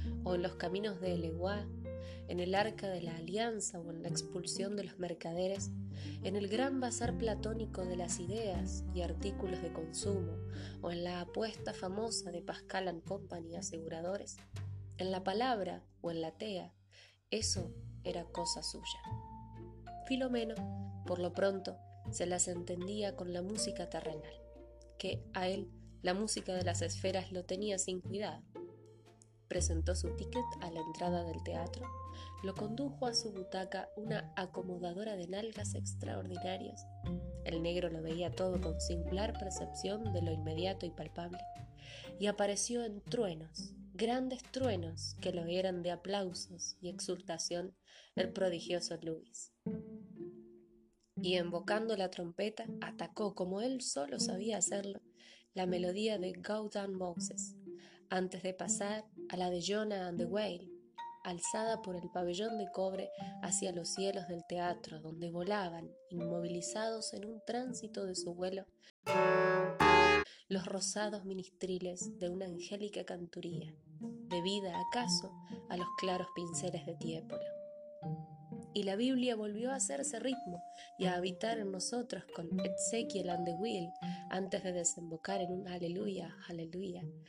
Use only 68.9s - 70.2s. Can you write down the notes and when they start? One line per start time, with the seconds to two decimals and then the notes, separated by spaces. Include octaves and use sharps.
69.07 E3 F#3 G3 A4
69.80 D#2 F#3 G#4 A5